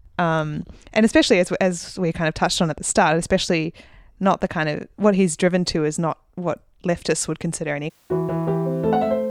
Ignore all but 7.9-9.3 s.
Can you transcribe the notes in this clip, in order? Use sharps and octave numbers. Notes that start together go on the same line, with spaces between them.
E3 F#4
E3
E3 G4
C4
A3 A4
F#5
A3 E5
C5